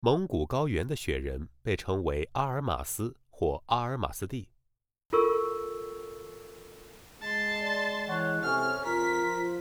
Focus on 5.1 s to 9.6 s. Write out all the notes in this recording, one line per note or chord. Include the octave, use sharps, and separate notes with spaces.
F4 A4 A#4 C#6 E6
G#3 A5 C6
D5
E3 C#5 F#5
C3 C#4 A4 F6
F2 F4 A#4 B6
F3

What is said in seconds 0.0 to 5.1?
蒙古高原的雪人被称为阿尔马斯或阿尔马斯蒂。